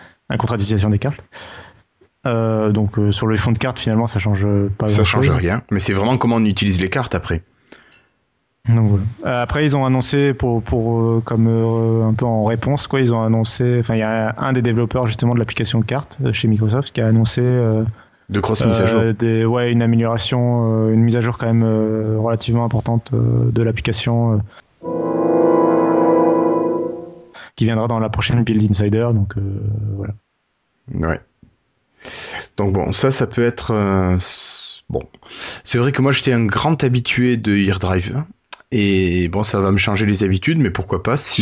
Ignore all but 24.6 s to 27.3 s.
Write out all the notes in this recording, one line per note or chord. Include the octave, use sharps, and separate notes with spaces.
F2 A#2 E3 E4 B4 C5